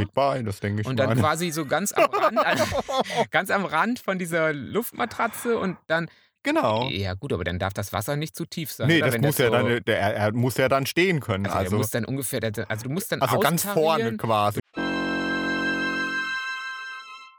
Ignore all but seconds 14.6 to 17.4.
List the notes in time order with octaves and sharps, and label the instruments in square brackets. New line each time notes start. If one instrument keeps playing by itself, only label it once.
[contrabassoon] F#1 [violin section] C6 E6 [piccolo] G6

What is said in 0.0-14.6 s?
Geht beides, denke ich Und dann mal. quasi so ganz am Rand, ganz am Rand von dieser Luftmatratze und dann. genau. Ja, gut, aber dann darf das Wasser nicht zu tief sein. Nee, oder? das muss ja so, dann, der, er, muss ja dann stehen können. Also, Also, muss dann ungefähr, also du musst dann also ganz vorne quasi.